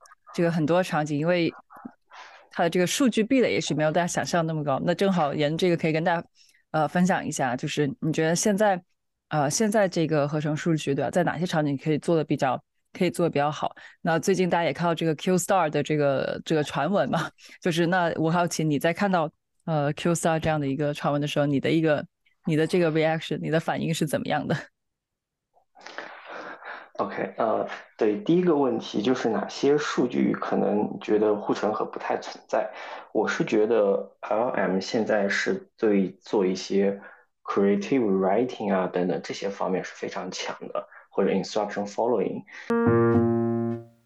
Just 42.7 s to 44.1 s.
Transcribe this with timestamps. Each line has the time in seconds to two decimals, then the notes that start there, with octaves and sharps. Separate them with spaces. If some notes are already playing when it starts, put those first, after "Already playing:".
Already playing: A#3
42.86 A#2
43.14 A#2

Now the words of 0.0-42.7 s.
这个很多场景，因为它的这个数据壁垒也许没有大家想象那么高。那正好沿这个可以跟大家呃分享一下，就是你觉得现在呃现在这个合成数据对吧，在哪些场景可以做的比较？可以做的比较好。那最近大家也看到这个 Q Star 的这个这个传闻嘛，就是那我好奇你在看到 呃 Q Star 这样的一个传闻的时候，你的一个 你的这个 reaction，你的反应是怎么样的？OK，呃，对，第一个问题就是哪些数据可能觉得护城河不太存在？我是觉得 LM 现在是对做一些 creative writing 啊等等这些方面是非常强的。或者 instruction following，